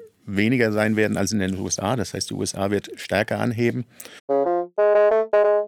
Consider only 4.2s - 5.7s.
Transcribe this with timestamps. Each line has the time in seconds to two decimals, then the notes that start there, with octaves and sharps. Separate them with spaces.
4.29 C#3
4.46 F3
4.78 G#3
4.95 G#3
5.11 A3
5.33 G#3
5.44 G#3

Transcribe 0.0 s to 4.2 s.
weniger sein werden als in den USA. Das heißt, die USA wird stärker anheben.